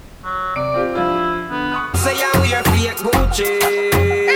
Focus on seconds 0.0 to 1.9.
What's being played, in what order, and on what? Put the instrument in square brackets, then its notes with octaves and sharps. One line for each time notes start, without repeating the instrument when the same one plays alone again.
[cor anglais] F#3
[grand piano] C3 D7 [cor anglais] D5
[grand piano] C4 F4 G4
[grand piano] F3 D4 F4 [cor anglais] E4
[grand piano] D3 [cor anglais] B3
[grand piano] C#6 D#6 F#6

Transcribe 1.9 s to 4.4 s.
say I wear fake Gucci?